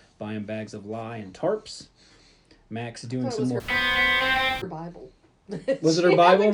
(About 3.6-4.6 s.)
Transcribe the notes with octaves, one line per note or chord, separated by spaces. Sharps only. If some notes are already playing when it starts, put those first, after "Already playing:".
B3 C5
B3
C4
C4